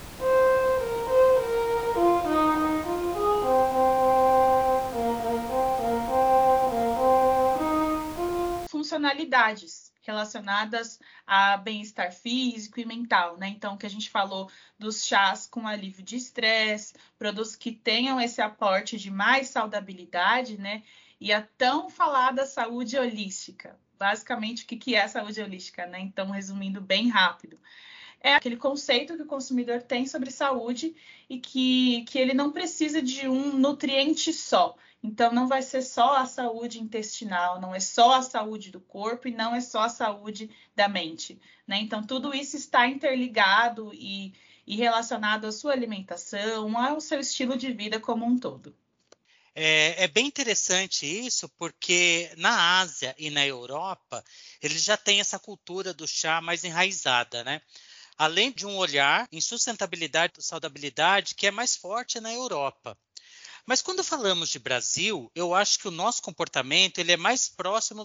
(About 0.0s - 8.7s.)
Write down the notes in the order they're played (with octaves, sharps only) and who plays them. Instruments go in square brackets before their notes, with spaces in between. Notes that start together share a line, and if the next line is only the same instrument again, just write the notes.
[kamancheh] C5
A#4
C5
A#4
F4
D#4
D#4
F4
G#4
C4
C4
A#3
A#3
C4
A#3
C4
A#3
C4
D#4
F4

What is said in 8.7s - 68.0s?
funcionalidades relacionadas a bem-estar físico e mental, né? Então, que a gente falou dos chás com alívio de estresse, produtos que tenham esse aporte de mais saudabilidade, né? E a tão falada saúde holística. Basicamente, o que é a saúde holística, né? Então, resumindo bem rápido é aquele conceito que o consumidor tem sobre saúde e que, que ele não precisa de um nutriente só. Então, não vai ser só a saúde intestinal, não é só a saúde do corpo e não é só a saúde da mente. Né? Então, tudo isso está interligado e, e relacionado à sua alimentação, ao seu estilo de vida como um todo. É, é, bem interessante isso, porque na Ásia e na Europa, eles já têm essa cultura do chá mais enraizada, né? Além de um olhar em sustentabilidade e saudabilidade que é mais forte na Europa. Mas quando falamos de Brasil, eu acho que o nosso comportamento ele é mais próximo